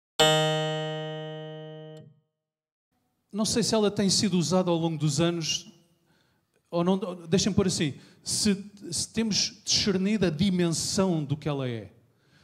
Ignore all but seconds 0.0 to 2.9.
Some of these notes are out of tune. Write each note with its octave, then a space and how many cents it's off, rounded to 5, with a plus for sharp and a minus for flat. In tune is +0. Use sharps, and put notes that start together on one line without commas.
D#3 +0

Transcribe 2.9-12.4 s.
não sei se ela tem sido usada ao longo dos anos ou não, deixem-me pôr assim, se, se temos discernido a dimensão do que ela é.